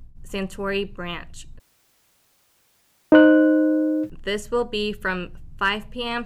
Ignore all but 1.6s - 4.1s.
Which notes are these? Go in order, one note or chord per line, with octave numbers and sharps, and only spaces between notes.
D#4 C5 F#6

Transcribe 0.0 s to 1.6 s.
Santori Branch.